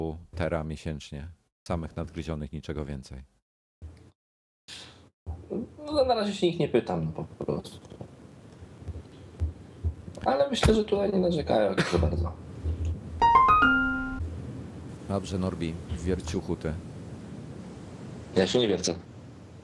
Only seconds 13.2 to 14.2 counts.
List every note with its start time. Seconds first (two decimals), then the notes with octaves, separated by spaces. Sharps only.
13.22 A#5
13.35 C6
13.48 D#6
13.62 C4 F6